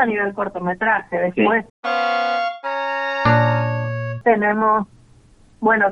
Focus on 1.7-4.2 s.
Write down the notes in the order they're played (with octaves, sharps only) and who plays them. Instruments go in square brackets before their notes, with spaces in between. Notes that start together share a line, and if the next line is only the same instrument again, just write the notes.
[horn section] B3 C#4 C5 [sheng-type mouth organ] F5 C#6
[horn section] C#4 A#5 [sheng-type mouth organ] C#5
[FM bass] A#2 [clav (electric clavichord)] D4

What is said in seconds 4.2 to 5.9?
tenemos, bueno,